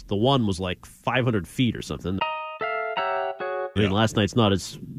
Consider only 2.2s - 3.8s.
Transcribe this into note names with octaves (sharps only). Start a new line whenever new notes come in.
D#5 A#5
A4 E5 F5
G4 C#5 E5 F#5 A#5
F#4 G#4 C#5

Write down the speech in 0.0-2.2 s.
The one was like 500 feet or something.